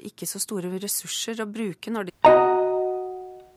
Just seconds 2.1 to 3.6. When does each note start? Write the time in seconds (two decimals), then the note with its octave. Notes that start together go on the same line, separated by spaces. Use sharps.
2.25 F#4 D#5 A#5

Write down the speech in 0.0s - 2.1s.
ikke så store ressurser å bruke når